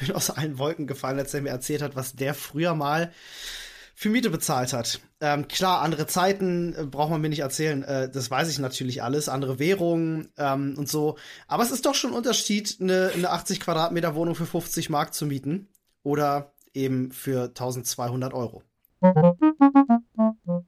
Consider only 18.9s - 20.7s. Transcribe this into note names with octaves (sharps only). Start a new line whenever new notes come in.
F#3
D#3
F3
D#4
C#4
C#4
A#3
A3
F3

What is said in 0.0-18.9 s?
bin aus allen Wolken gefallen, als er mir erzählt hat, was der früher mal für Miete bezahlt hat. Ähm, klar, andere Zeiten äh, braucht man mir nicht erzählen. Äh, das weiß ich natürlich alles. Andere Währungen ähm, und so. Aber es ist doch schon ein Unterschied, eine, eine 80 Quadratmeter Wohnung für 50 Mark zu mieten oder eben für 1200 Euro.